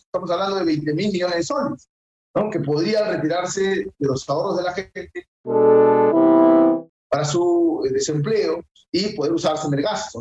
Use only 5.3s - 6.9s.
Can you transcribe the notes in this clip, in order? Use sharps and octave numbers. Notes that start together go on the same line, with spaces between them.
B2 G#3 D4 A4
C2 C3 E3 B3 E4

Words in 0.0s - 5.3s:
Estamos hablando de 20 mil millones de soles, ¿no? que podrían retirarse de los ahorros de la gente